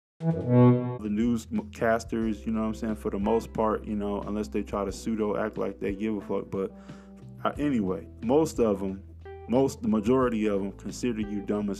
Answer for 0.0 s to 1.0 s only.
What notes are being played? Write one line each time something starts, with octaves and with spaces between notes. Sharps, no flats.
E3
F#2
B2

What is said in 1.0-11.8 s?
the newscasters, you know what I'm saying, for the most part, you know, unless they try to pseudo act like they give a fuck. But uh, anyway, most of them most the majority of them consider you dumb as